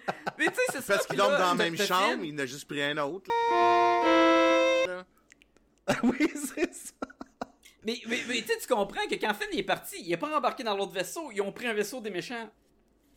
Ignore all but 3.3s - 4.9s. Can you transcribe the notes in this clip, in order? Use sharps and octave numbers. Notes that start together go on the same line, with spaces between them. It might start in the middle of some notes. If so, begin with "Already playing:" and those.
Already playing: A#4
F4
E4 C5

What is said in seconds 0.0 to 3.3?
Mais tu sais, c'est ça. Parce dorment là, dans la même chambre, film- il en a juste pris un autre,